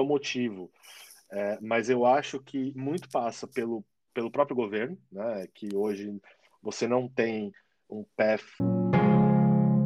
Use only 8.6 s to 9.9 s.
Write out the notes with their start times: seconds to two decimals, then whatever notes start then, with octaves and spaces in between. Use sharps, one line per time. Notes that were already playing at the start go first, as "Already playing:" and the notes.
Already playing: A#2 F#3 C#4
8.93 C#3 F3 G#3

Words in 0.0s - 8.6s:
o motivo, é, mas eu acho que muito passa pelo, pelo próprio governo, né, que hoje você não tem um path